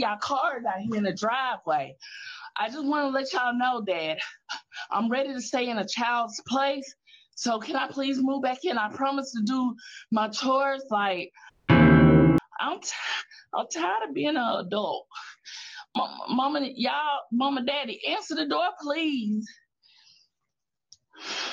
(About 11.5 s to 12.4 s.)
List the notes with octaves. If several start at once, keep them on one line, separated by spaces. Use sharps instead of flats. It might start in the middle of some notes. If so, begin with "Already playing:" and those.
D#2 C#3 E3 C4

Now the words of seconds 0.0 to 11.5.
y'all cars out here in the driveway. I just want to let y'all know that I'm ready to stay in a child's place. So can I please move back in? I promise to do my chores. Like